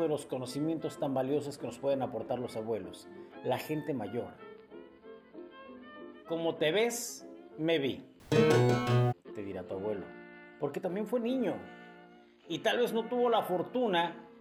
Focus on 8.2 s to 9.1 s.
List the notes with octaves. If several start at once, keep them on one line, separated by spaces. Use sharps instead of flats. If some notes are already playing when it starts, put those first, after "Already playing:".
D#3 A3
B2 F#5
A3
B2